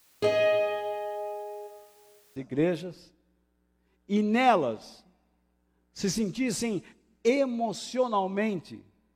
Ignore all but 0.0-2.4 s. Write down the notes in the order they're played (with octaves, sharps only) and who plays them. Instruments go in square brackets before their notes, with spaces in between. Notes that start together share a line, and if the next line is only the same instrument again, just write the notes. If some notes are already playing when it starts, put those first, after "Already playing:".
[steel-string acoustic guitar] G#4 D#5 G#5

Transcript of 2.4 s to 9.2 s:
igrejas e nelas se sentissem emocionalmente